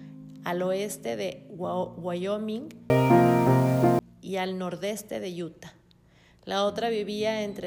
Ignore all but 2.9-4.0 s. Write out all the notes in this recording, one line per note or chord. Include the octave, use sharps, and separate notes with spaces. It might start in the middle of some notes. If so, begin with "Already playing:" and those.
Already playing: C3 A#4 D#5
F3 A#3 F4
C3
F3 A#3 F4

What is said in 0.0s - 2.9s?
al oeste de Wyoming